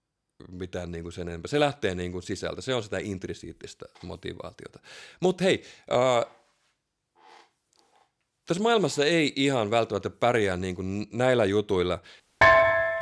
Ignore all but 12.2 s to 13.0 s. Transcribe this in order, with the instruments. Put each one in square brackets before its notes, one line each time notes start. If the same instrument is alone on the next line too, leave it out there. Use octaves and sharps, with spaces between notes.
[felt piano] E5 C6 G#6 A6 C#7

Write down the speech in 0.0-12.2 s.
mitään niin kuin sen enempää. Se lähtee niin kuin sisältä. Se on sitä intrisiittistä motivaatiota. Mutta hei, äh, tässä maailmassa ei ihan välttämättä pärjää niin kuin näillä jutuilla,